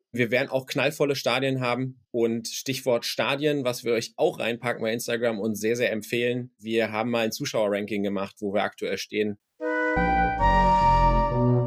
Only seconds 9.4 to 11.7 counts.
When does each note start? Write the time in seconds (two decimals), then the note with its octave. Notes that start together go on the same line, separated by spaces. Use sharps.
9.61 D#4 B4
9.96 A#1 G5
10.40 F#1 D5 A#5
10.81 F1
11.31 B2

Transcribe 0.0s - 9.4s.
Wir werden auch knallvolle Stadien haben und Stichwort Stadien, was wir euch auch reinpacken bei Instagram und sehr, sehr empfehlen. Wir haben mal ein Zuschauerranking gemacht, wo wir aktuell stehen.